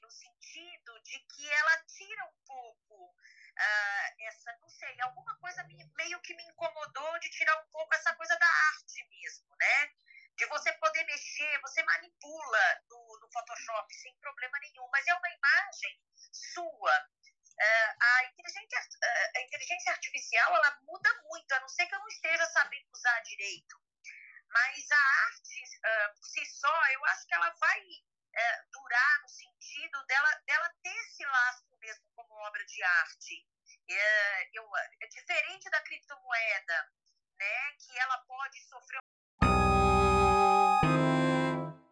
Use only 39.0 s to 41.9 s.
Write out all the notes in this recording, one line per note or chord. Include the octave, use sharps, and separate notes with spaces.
B1 E2 G3 G5 G#5 D#6
F2 D#3 C4 E4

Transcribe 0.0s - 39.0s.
No sentido de que ela tira um pouco uh, essa, não sei, alguma coisa meio que me incomodou de tirar um pouco essa coisa da arte mesmo, né? De você poder mexer, você manipula no, no Photoshop sem problema nenhum, mas é uma imagem sua. Uh, a, inteligência, uh, a inteligência artificial ela muda muito, a não ser que eu não esteja sabendo usar direito. Mas a arte, uh, por si só, eu acho que ela vai durar no sentido dela, dela ter esse lastro mesmo como obra de arte. Eu, é diferente da criptomoeda, né, que ela pode sofrer